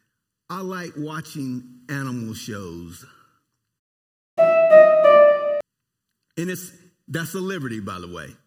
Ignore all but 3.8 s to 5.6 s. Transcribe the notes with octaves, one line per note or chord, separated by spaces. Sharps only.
E5
D#5
D5